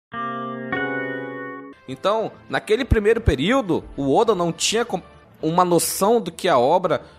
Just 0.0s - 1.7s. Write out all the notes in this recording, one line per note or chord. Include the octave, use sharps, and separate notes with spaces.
C3 A#3 D6
C#4 F#4 G#4 B4 F#5